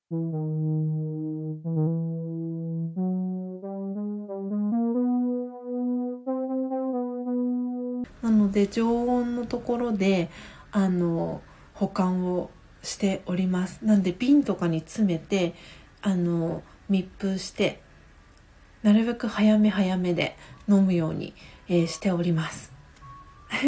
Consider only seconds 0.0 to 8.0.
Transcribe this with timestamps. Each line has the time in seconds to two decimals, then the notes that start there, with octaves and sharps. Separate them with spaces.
0.10 E3
0.32 D#3
1.64 E3
1.76 D#3
1.87 E3
2.96 F#3
3.62 G3
3.95 G#3
4.28 G3
4.50 G#3
4.72 A#3
4.94 B3
6.26 C4
6.49 C4
6.70 C4
6.93 B3
7.25 B3